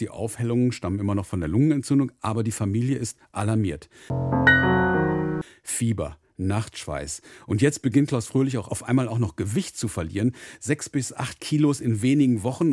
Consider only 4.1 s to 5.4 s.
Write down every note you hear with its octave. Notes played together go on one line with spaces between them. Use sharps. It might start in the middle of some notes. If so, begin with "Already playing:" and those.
Already playing: F1
F2
F#6 A#6
F#3
D#3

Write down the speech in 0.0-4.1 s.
Die Aufhellungen stammen immer noch von der Lungenentzündung, aber die Familie ist alarmiert.